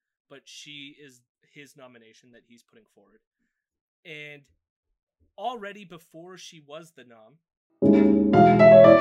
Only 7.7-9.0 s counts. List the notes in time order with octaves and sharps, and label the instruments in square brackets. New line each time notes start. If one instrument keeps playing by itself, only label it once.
[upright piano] D#2 D#3 G#3 C#4 E4
[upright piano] E2 B2 G#3 [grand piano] F5
[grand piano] E5
C#5
[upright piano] E4 [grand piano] D5